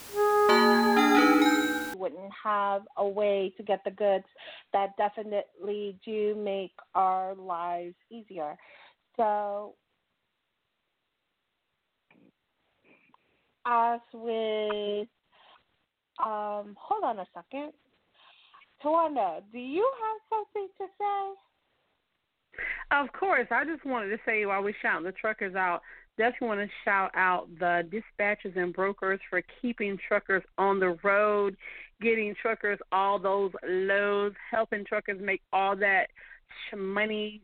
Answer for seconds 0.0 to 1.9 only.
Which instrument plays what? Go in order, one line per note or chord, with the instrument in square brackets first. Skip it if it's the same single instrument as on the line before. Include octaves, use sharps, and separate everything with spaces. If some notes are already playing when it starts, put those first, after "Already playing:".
[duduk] G#4
[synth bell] A#3 F#4 A5
D4 G5 F6
D4 D#4 B4
G#5 G6